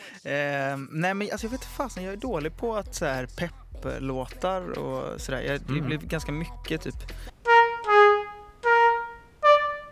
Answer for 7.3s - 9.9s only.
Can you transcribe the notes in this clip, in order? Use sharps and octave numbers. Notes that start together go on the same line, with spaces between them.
A#4
G#4
A#4
D5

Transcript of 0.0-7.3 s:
ehm, nej men alltså jag vet fasen, jag är dålig på att så här pepplåtar och sådär. Jag, det Mm. blir ganska mycket typ